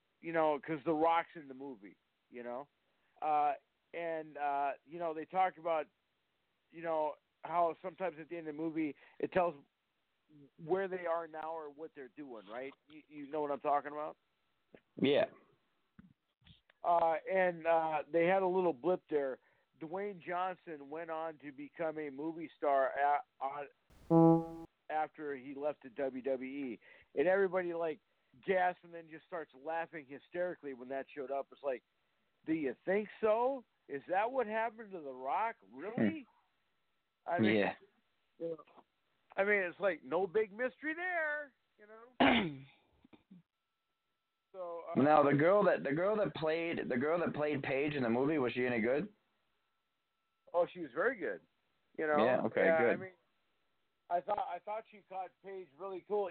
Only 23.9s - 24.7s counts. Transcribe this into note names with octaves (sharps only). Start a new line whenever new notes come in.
E3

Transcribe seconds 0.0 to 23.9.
you know, because the Rock's in the movie, you know, uh, and uh, you know they talk about, you know, how sometimes at the end of the movie it tells where they are now or what they're doing, right? You, you know what I'm talking about? Yeah. Uh, and uh, they had a little blip there. Dwayne Johnson went on to become a movie star a- on,